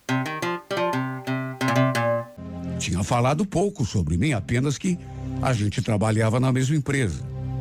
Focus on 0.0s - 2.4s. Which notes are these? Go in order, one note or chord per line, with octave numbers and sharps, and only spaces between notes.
C3
D#3
F3
G3
F3
C3
C3
C3
A#2
C3
A#2